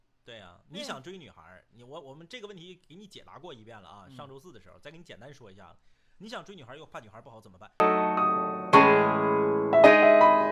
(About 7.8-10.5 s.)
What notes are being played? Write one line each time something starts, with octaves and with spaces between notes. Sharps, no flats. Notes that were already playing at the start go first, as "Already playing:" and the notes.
Already playing: F#3 A3 D#4 F#4 A4 D#6
D#6
A2 E3 G#3 C#4 G#4 C#6
E5
G#3 D#4 G#4 D#5
E5
B5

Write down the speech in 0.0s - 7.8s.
对呀，对你想追女孩儿，你我我们这个问题给你解答过一遍了啊。嗯上周四的时候，再给你简单说一下，你想追女孩儿又怕女孩儿不好怎么办？